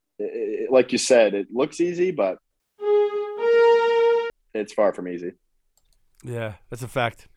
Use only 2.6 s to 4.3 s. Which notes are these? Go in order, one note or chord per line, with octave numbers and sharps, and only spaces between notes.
G#4
A#4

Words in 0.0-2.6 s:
it like you said, it looks easy, but